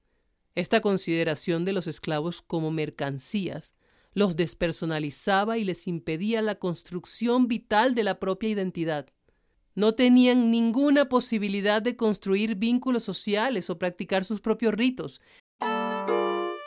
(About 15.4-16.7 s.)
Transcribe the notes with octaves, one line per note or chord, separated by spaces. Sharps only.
G3 A#3 A4 B5
F4 G#4 A#4 D5